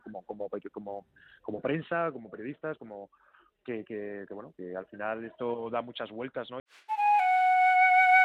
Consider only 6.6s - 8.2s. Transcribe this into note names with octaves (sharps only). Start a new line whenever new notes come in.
A5
G#5
F#5